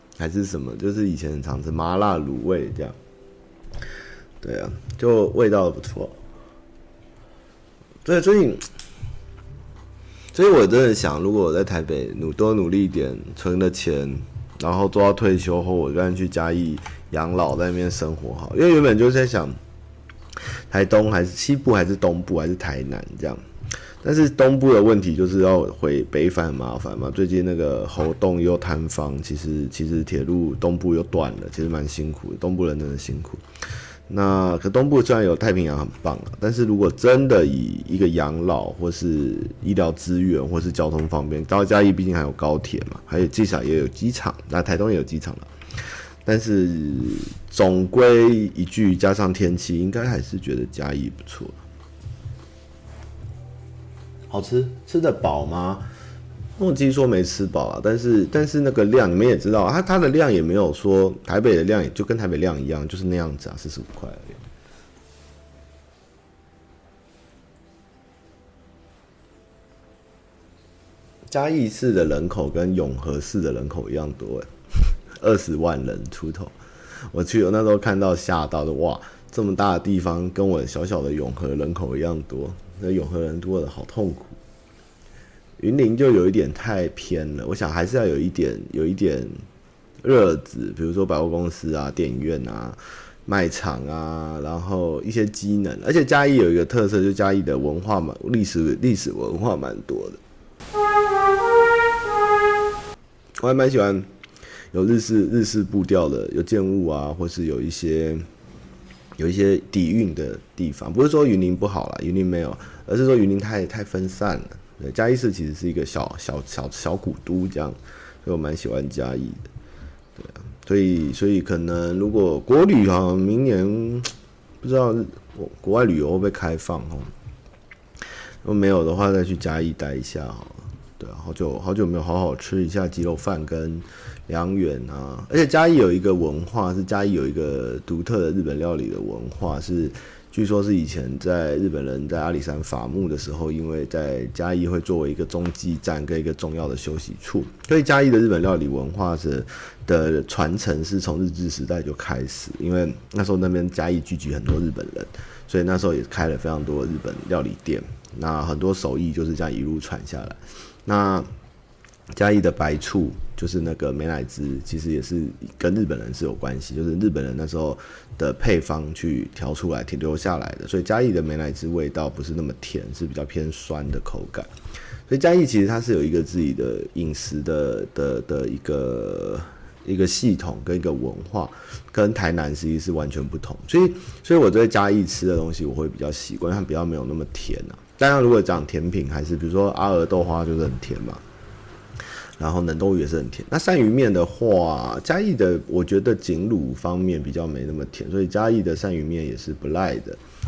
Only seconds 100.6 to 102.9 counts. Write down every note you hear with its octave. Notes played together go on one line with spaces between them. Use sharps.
G#4
G4
A#4
G#4